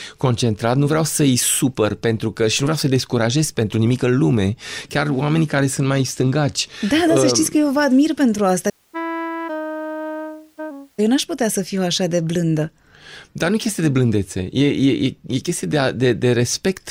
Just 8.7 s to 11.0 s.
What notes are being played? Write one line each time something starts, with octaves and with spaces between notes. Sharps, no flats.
E4
D#4
D#4
C#4